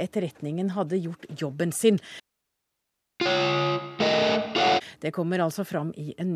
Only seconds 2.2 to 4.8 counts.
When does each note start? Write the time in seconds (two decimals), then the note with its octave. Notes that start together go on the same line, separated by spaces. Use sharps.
3.21 F4 C#5
4.00 A3 A#4 D#5
4.56 F4 A4 C#5 F5 F#5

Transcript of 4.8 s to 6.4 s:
Det kommer altså fram i en